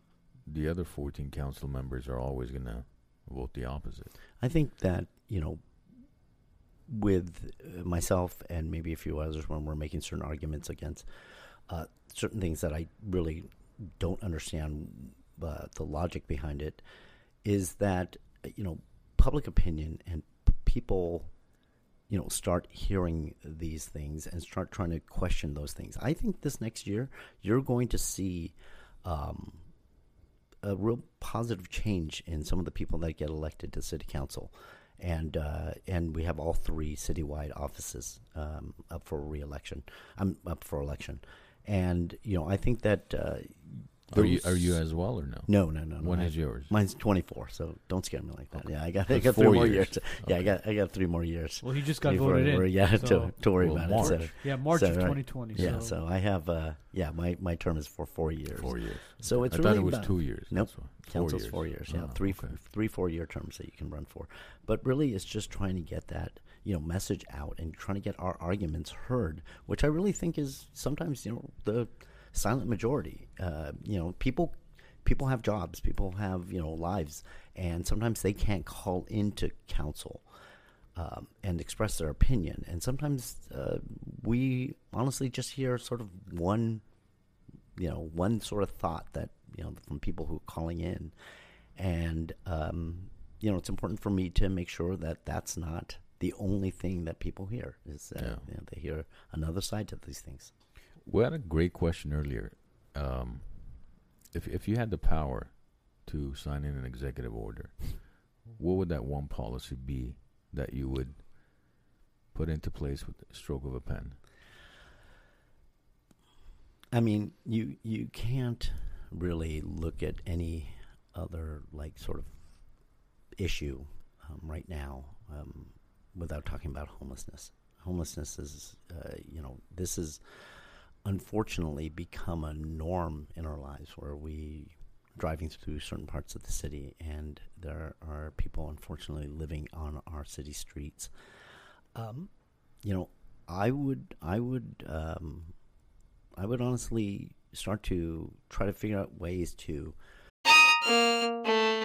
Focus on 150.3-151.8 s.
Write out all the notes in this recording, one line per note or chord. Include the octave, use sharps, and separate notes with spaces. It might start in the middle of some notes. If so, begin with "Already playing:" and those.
A#5 D#6
A#3 F6
A3